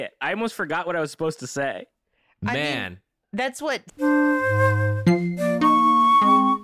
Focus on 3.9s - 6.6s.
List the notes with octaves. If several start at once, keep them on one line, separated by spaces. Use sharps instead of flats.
D4 C5
G#2
F3 C7
A#3 D5
D#4 C#6
G#3 C4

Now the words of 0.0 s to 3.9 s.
it. I almost forgot what I was supposed to say. I mean, Man, That's what